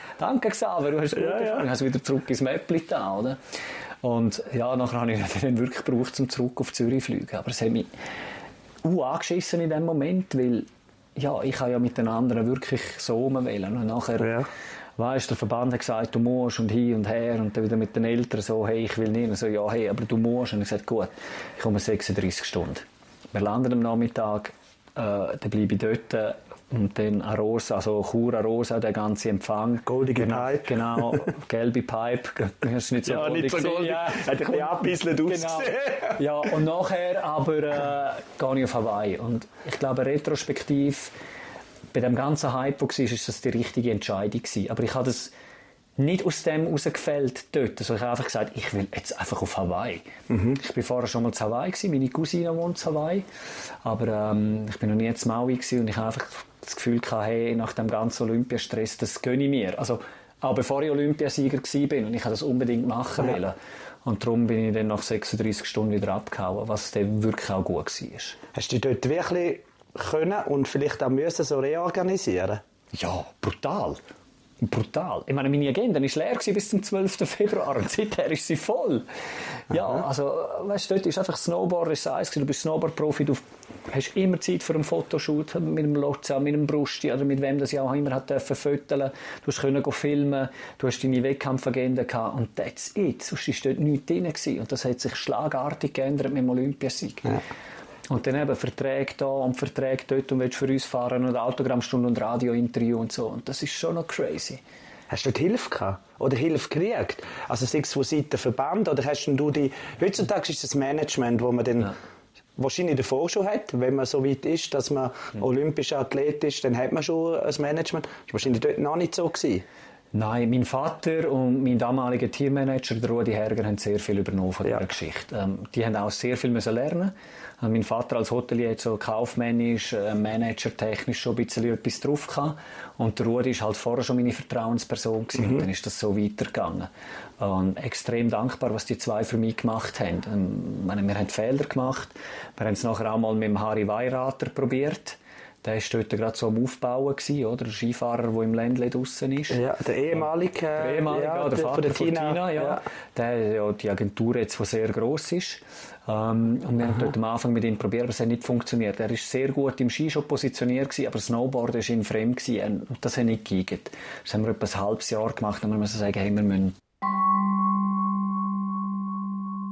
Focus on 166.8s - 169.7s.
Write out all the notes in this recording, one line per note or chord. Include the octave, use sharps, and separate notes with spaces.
G3 C6 C#6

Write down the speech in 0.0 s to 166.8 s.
danke Xaver, du hast es gut Ja, ja. hast wieder zurück ins Mäppli da, oder? Und ja, nachher habe ich dann wirklich gebraucht, um zurück auf Zürich zu fliegen. Aber es hat mich uh, angeschissen in dem Moment, weil ja, ich habe ja mit den anderen wirklich so rumwählen. Und nachher, Ja. weißt, der Verband hat gesagt, du musst und hin und her und dann wieder mit den Eltern so, hey, ich will nicht. Und so, ja, hey, aber du musst. Und ich gesagt, gut, ich komme 36 Stunden. Wir landen am Nachmittag, äh, dann bleibe ich dort und dann Arosa, also Chur Arosa, der ganze Empfang. Goldige genau, Pipe. Genau, gelbe Pipe. Das ist nicht so Ja, nicht so goldig. ja. Hat ein bisschen Genau. ausgesehen. Ja, und nachher aber äh, gehe ich auf Hawaii. Und ich glaube, retrospektiv, bei dem ganzen Hype, der war, ist das die richtige Entscheidung gewesen. Aber ich habe das nicht aus dem rausgefällt dort. Also ich habe einfach gesagt, ich will jetzt einfach auf Hawaii. Ich bin vorher schon mal zu Hawaii gewesen, meine Cousine wohnt zu Hawaii. Aber ähm, ich bin noch nie zu Maui gewesen und ich habe einfach das Gefühl gehabt, hey, nach dem ganzen Olympiastress, das gönne ich mir. Also, auch bevor ich Olympiasieger gewesen bin und ich das unbedingt machen wollen. Und darum bin ich dann nach 36 Stunden wieder abgehauen, was dann wirklich auch gut war. Hast du dich dort wirklich können und vielleicht auch müssen so reorganisieren? Ja, brutal. Brutal. Ich meine, meine Agenda war leer bis zum 12. Februar und seither ist sie voll. Ja, also, weißt du, dort ist einfach Snowboard, ist eins du bist Snowboard-Profi, du hast immer Zeit für einen Fotoshoot mit dem Lotza, mit dem Brusti oder mit wem das ja auch immer hat dürfen fotografieren. Du hast können filmen, du hast deine Wettkampfagenda gehabt und that's it. Sonst ist dort nichts drin gewesen. Und das hat sich schlagartig geändert mit dem Olympiasieg. Und dann eben Verträge da und Verträge dort und willst für uns fahren und Autogrammstunde und Radiointerview und so. Und das ist schon noch crazy. Hast du dort Hilfe gehabt? Oder Hilfe gekriegt? Also sei es von Seiten Verband oder hast du die... Heutzutage ist das Management, wo man dann wahrscheinlich davor schon hat, wenn man so weit ist, dass man olympischer Athlet ist, dann hat man schon ein Management. Das war wahrscheinlich dort noch nicht so gewesen. Nein, mein Vater und mein damaliger Teammanager, der Rudi Herger, haben sehr viel übernommen von Ja. dieser Geschichte. Ähm, die haben auch sehr viel müssen lernen. Äh, mein Vater als Hotelier hat so kaufmännisch, äh, managertechnisch schon ein bisschen etwas drauf gehabt. Und der Rudi ist halt vorher schon meine Vertrauensperson gewesen. Und dann ist das so weitergegangen. Und extrem dankbar, was die zwei für mich gemacht haben. Ähm, meine, wir haben Fehler gemacht. Wir haben es nachher auch mal mit dem Harry Weirater probiert. Der war dort gerade so am Aufbauen, gewesen, oder? Der Skifahrer, der im Ländle draussen ist. Ja, der ehemalige, äh, Der ehemalige, ja, der, Vater von der Tina. ja. Der hat ja die Agentur jetzt, die sehr gross ist. Ähm, und wir haben dort am Anfang mit ihm probiert, aber es hat nicht funktioniert. Er ist sehr gut im Ski schon positioniert gewesen, aber Snowboard ist ihm fremd gewesen. Und das hat nicht geeignet. Das haben wir etwa ein halbes Jahr gemacht und wir müssen sagen, hey, wir müssen,